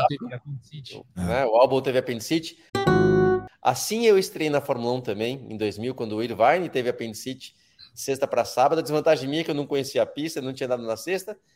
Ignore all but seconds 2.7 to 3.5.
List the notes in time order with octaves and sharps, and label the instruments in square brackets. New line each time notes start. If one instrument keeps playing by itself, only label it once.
[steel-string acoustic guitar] G4
[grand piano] G#1 G#2 F3 [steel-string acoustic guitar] F#4